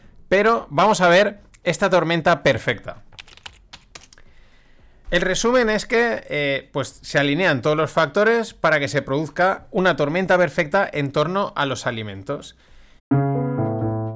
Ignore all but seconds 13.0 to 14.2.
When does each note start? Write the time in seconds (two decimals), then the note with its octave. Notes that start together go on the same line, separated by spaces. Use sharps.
13.11 C#3
13.35 B3
13.58 A2
13.81 A2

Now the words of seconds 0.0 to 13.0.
pero vamos a ver esta tormenta perfecta. El resumen es que eh, pues se alinean todos los factores para que se produzca una tormenta perfecta en torno a los alimentos.